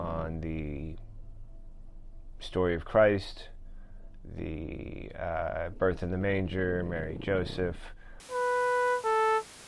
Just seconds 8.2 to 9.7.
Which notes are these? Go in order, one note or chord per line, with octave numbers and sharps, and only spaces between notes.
B4
A4